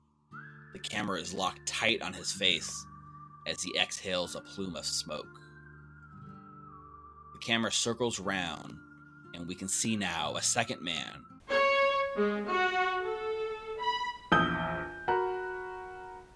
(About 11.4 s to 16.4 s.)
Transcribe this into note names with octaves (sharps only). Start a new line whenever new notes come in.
C#5
G#3
F#4
A4
B5
A#1 E2 D#6 E6 G6 G7
F#4 A#4 A#5 B5 F#6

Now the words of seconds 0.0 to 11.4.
The camera is locked tight on his face as he exhales a plume of smoke. The camera circles round and we can see now a second man,